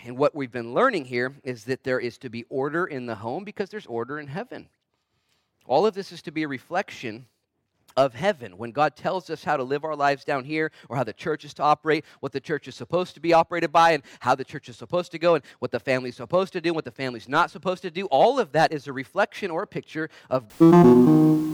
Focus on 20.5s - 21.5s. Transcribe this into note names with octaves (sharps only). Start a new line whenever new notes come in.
E3
F3
B2
B2
D#3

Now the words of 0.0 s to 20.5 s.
And what we've been learning here is that there is to be order in the home because there's order in heaven. All of this is to be a reflection of heaven. When God tells us how to live our lives down here, or how the church is to operate, what the church is supposed to be operated by, and how the church is supposed to go, and what the family's supposed to do, and what the family's not supposed to do, all of that is a reflection or a picture of